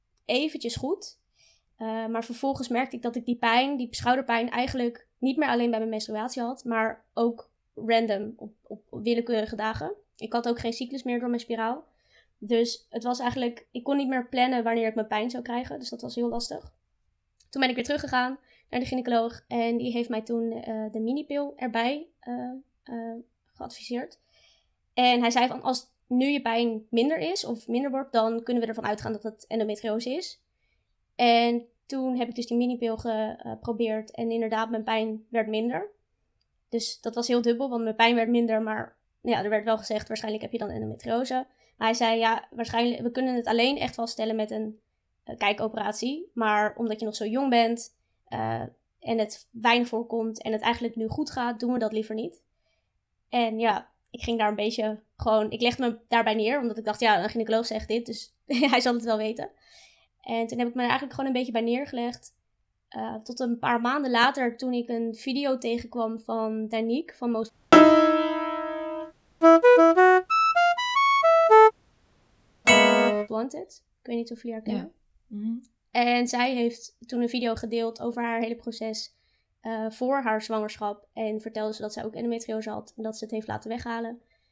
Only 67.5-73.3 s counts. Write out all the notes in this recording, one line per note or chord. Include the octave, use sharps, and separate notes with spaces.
D#4 E4 E6
E4
B4
E4
F#4
E6
F5
B5
C#6
E5
A4
G#3 A#3 B3 E5 B5 C#7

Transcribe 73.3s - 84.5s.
Wanted. Ik weet niet of jullie haar kennen. Ja. Mm -hmm. En zij heeft toen een video gedeeld over haar hele proces uh, voor haar zwangerschap. En vertelde ze dat zij ook endometriose had en dat ze het heeft laten weghalen.